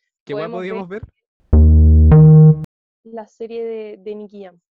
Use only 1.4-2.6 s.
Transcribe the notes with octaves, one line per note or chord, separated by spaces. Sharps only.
D#2
D#3